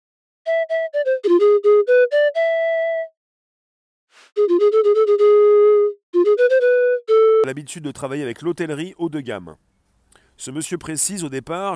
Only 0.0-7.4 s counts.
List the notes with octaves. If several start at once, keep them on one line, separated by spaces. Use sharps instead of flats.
E5
E5
D5
C5
G#4
F4
G#4
G#4
B4
D5
E5
G#4
F4
G#4
A4
G#4
A4
G#4
G#4
F4
G#4
B4
C5
B4
A4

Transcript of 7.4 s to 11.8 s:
l'habitude de travailler avec l'hôtellerie haut de gamme. Ce monsieur précise, au départ,